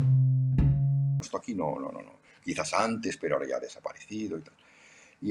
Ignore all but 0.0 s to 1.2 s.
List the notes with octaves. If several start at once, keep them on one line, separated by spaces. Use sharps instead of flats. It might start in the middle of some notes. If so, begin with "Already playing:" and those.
Already playing: C3
C#3